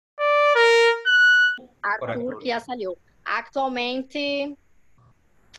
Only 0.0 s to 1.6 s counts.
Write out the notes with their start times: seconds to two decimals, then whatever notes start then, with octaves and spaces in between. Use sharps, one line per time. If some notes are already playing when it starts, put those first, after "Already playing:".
0.19 D5
0.56 A#4
1.07 F#6